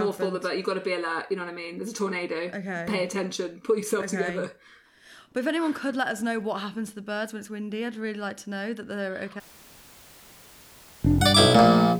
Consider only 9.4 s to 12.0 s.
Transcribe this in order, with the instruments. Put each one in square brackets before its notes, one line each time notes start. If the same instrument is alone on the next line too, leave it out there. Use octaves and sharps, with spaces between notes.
[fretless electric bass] F1 D4
[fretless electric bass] G2 [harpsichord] D5 F#5
[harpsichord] B1 E4 D6
[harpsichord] A#1 A#2 [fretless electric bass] A3